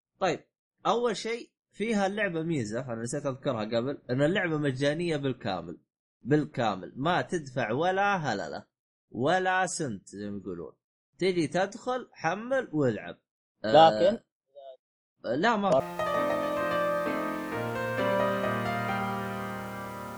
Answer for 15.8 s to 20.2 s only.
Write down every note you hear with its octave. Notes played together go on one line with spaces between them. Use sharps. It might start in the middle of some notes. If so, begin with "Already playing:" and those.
Already playing: F3 D#5
D#5
D5
A3 C4 D#4 D#5
D#5
D5
F3 C5
D5
A3 C4 D#4
A#2 A#4
C5
G3 C4 D5
D#5
A#2 D#5
F5
G3 G5